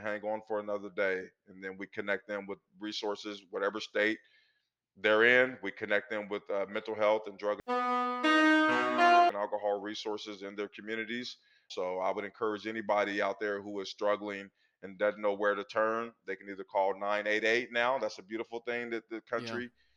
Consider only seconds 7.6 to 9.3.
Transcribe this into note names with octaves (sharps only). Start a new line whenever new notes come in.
B3
D#4
B2
F4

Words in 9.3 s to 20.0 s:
and alcohol resources in their communities. So I would encourage anybody out there who is struggling and doesn't know where to turn, they can either call 988 now. That's a beautiful thing that the country. Yeah